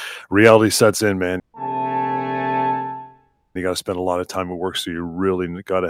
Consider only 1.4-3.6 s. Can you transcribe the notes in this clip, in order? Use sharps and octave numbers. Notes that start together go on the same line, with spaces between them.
A#1 C3 A3 G#5 A5